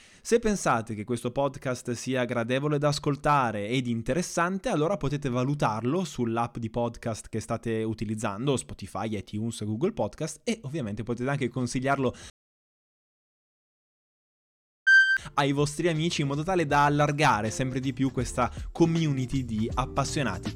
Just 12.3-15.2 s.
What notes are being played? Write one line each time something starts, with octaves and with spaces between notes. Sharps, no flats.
G6